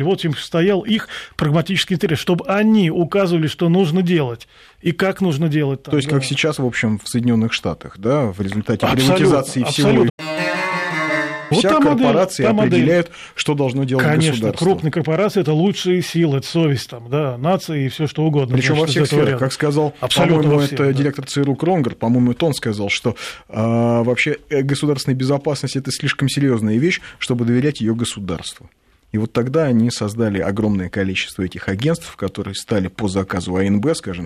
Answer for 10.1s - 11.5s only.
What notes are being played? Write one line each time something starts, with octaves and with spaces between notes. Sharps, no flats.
D#3
F3
F#3
F3
D#3
D3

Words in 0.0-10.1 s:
Вот им стоял их прагматический интерес, чтобы они указывали, что нужно делать и как нужно делать. Там, То есть, да. как сейчас, в общем, в Соединенных Штатах, да, в результате Абсолютно, приватизации всего абсолютно.